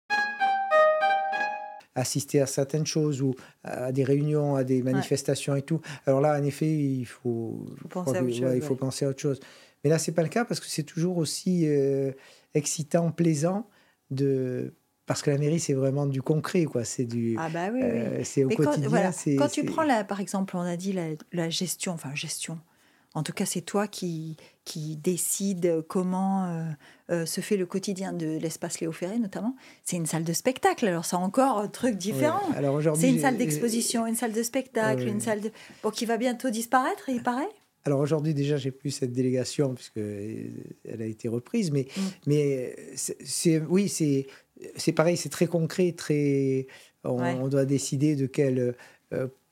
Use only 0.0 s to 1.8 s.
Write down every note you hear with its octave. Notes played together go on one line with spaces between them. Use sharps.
G#5
G5
D#5
G5
G#5